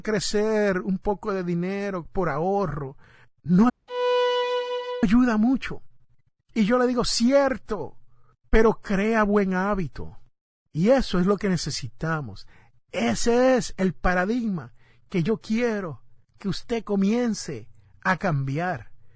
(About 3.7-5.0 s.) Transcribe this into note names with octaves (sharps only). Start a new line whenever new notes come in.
B4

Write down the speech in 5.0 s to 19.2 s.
ayuda mucho. Y yo le digo, cierto, pero crea buen hábito. Y eso es lo que necesitamos. Ese es el paradigma que yo quiero que usted comience a cambiar.